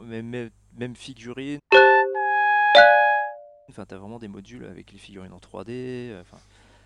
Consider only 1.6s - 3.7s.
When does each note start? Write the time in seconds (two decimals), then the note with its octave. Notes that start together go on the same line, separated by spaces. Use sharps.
1.72 G4 C5 A5 F#6
2.17 G#5
2.75 D5 F5 F#6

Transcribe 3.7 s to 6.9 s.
Enfin, t'as vraiment des modules avec les figurines en 3D. Enfin,